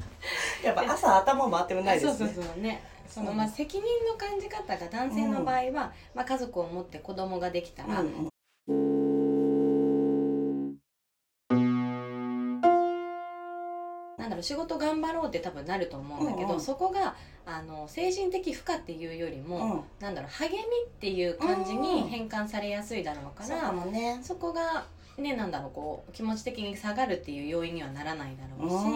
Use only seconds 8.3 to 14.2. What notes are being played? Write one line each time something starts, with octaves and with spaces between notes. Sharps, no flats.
C#2 A4
B2
F4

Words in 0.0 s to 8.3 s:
やっぱ朝頭回ってもないですね。そうそうそう。ね。そのまあ責任の感じ方が男性の場合は、まあ、家族を持って子供ができたら、うんうん。